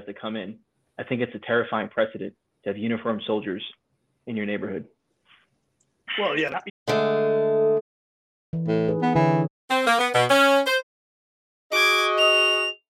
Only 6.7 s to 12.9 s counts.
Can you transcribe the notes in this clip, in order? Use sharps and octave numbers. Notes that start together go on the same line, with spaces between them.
D3 G#3 A3
E3
A2
D#4 G#4 B4
B3
D3 E3 C4 C#5
C4
A#3
B3
B2
C#4
C5
F#4 G#4 D#5 D6 G#6
F7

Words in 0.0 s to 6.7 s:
to come in. I think it's a terrifying precedent to have uniformed soldiers in your neighborhood. Well, yeah.